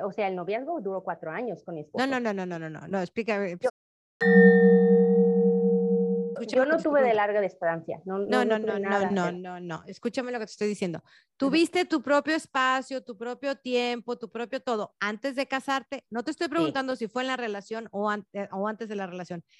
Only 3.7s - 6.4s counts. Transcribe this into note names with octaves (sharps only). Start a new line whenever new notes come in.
F#3 G3 A#4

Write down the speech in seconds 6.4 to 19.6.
Yo, no tuve de larga distancia. No, no, no, no, no, no, no, no, escúchame lo que te estoy diciendo. Tuviste tu propio espacio, tu propio tiempo, tu propio todo antes de casarte. No te estoy preguntando si fue en la relación o, o antes de la relación.